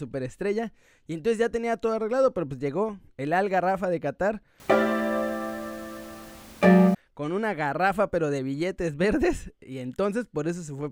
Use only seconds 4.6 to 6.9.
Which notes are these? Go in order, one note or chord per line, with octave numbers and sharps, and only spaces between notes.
A3 E4 G4 C5 D5 E5 F6
F#3 G#3 G4 G#4 A#4 D5 F5 A6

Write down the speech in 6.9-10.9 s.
Con una garrafa pero de billetes verdes. Y entonces por eso se fue